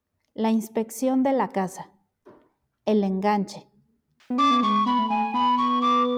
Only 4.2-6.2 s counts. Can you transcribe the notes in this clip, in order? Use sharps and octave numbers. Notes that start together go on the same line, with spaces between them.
B3
C#4 D6
B3
G#3 C#6
B3 B5
A3
A3 G#5
B3 B5
C#6
D6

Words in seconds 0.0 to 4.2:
la inspección de la casa, el enganche,